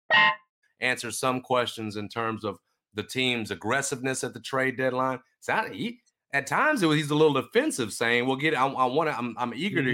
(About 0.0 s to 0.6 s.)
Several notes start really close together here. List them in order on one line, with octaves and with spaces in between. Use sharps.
D#5 A5 C6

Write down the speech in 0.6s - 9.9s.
answer some questions in terms of the team's aggressiveness at the trade deadline. Sound, he, at times it was, he's a little defensive, saying, "We'll get." I, I want to. I'm, I'm eager to Mhm.